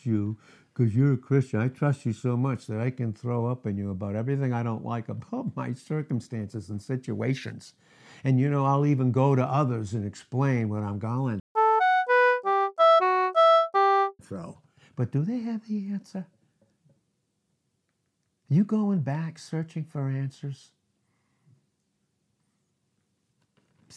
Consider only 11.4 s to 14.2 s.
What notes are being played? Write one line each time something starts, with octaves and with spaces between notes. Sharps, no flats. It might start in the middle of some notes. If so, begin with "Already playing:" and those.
A4
F#5
B4
G4
E5
F#4
E5
G4